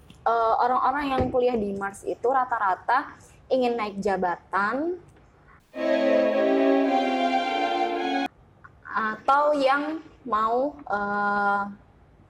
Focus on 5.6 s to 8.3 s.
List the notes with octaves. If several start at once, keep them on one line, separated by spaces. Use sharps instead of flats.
A3 C4 E4 C#5 D#5
C#4 E4 G4 C#5 D#5
C4 F4 G#4 F5 G5
A#3 D4 F4 A4
C#4 F#5 G#5